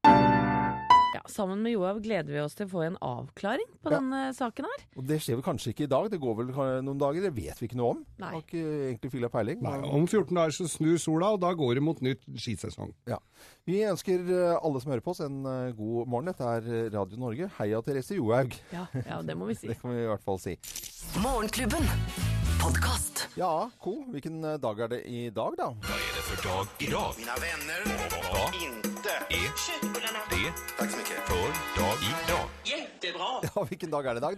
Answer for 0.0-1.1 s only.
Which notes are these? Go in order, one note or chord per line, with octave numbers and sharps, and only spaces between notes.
C#2 B2 G3 D4 A5
B5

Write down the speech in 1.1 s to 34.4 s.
Ja, Sammen med Johaug gleder vi oss til å få en avklaring på Ja. denne saken her. Og det skjer vel kanskje ikke i dag, det går vel noen dager, det vet vi ikke noe om. Nei. Har ikke egentlig fylla peiling. Nei, om 14 dager så snur sola, og da går det mot nytt skisesong. Ja. Vi ønsker eh, alle som hører på oss en eh, god morgen. Dette er eh, Radio Norge. Heia Therese Johaug. Ja, ja, det må vi si. Det kan vi i hvert fall si. Morgenklubben. Podcast. Ja, Co, hvilken eh, dag er det i dag, da? Hva er det for dag i dag? Mina venner. Vad det Tack så mycket. för dag idag? Ja, hvilken dag er det i dag?